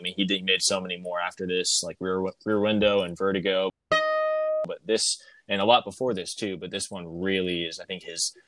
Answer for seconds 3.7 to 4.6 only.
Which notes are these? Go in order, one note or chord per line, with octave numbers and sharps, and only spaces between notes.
D#5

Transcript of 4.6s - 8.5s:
but this and a lot before this too. But this one really is, I think, his